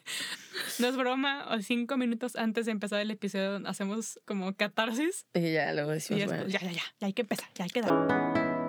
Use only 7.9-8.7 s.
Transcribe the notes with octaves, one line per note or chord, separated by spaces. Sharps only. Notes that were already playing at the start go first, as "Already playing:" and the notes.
Already playing: E3 G#3 C#4 D#4
B3
E4